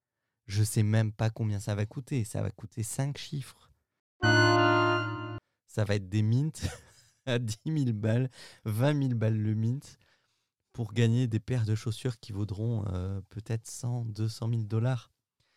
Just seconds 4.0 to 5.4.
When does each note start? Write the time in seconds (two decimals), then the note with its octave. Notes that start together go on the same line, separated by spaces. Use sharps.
4.23 A2 D4 D#4 F4 F#6
4.58 F6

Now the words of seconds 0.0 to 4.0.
Je sais même pas combien ça va coûter. Ça va coûter 5 chiffres.